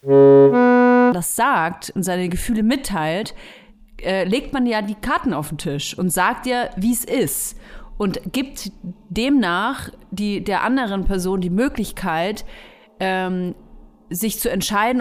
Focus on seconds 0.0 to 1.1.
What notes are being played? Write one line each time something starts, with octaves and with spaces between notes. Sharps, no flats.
C#3
B3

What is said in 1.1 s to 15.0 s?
das sagt und seine Gefühle mitteilt, äh, legt man ja die Karten auf den Tisch und sagt ja, wie es ist. Und gibt demnach die, der anderen Person die Möglichkeit, ähm, sich zu entscheiden,